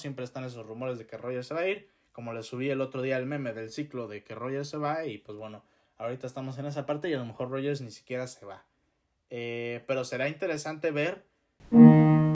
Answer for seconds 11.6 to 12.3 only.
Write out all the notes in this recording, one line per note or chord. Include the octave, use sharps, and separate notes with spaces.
D#3 A#3